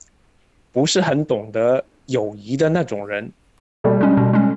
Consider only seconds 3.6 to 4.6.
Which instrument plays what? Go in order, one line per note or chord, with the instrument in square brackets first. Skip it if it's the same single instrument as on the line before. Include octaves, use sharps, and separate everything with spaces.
[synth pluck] B2 [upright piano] G3 A3
[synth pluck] G#3 C#4
B2
G#3 C#4